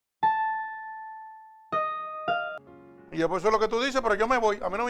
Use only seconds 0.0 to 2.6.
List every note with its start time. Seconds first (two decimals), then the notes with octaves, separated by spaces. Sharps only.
0.23 A5
1.72 D#5
2.28 F5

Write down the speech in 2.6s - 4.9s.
Y yo, pues eso es lo que tú dices, pero yo me voy. A mí no me